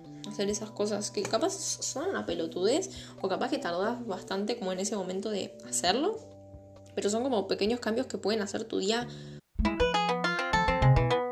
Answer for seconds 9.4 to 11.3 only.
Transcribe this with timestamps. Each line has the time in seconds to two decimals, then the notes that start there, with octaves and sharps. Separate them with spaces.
9.59 A3
9.65 G#3 E4
9.80 F3 B4
9.94 G#4
10.09 B3
10.24 F4
10.39 C4
10.53 F3 A4
10.68 F3 C4
10.82 C3 G#3
10.96 B2 E3
11.10 B3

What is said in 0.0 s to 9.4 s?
hacer esas cosas que capaz son una pelotudez o capaz que tardas bastante como en ese momento de hacerlo, pero son como pequeños cambios que pueden hacer tu día